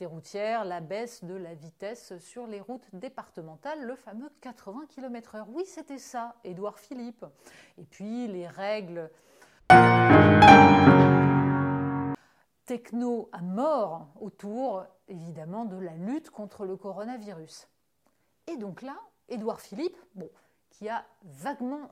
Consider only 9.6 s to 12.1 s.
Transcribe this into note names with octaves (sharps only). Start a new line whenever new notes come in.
A#2 F3 A#3 F#5
G2 D#3 G#3
G#5
F#2 D3 G3 A#3 G5
C#3 F#3 A#3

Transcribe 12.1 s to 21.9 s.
techno à mort autour, évidemment, de la lutte contre le coronavirus. Et donc là, Édouard Philippe, bon, qui a vaguement